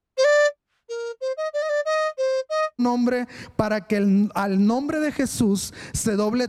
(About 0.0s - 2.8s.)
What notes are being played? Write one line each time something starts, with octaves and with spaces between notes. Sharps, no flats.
C5
D5
A#4
C5
D#5
D5
D#5
D5
D#5
C5
D#5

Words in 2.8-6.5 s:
nombre, para que al nombre de Jesús se doble